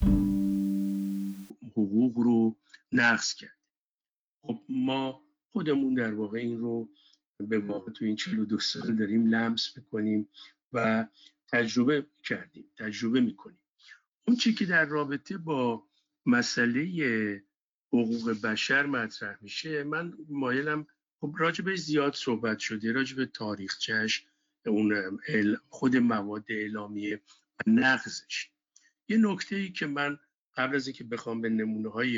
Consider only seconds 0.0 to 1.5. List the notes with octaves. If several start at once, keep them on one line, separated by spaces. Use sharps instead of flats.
G3 D4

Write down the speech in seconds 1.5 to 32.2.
حقوق رو نقض کرد. خب ما خودمون در واقع این رو به واقع تو این 42 سال داریم لمس بکنیم و تجربه کردیم تجربه می‌کنیم. اون چی که در رابطه با مسئله حقوق بشر مطرح میشه من مایلم خب راجبه زیاد صحبت شده راجب تاریخچش اون خود مواد اعلامیه و نقضش. یه نکته ای که من قبل از اینکه بخوام به نمونه های